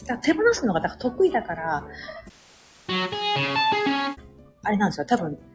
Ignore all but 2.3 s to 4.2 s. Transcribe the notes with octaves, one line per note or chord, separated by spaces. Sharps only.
F#3
G#4
C#3
A5
G#4
C#4